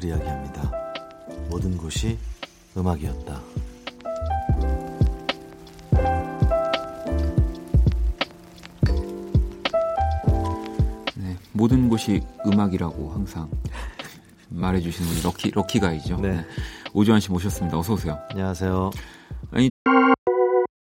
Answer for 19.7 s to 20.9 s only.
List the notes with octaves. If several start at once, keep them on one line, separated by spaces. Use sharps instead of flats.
C4 A#4 G5 C6 C#6 F6
F#4 B4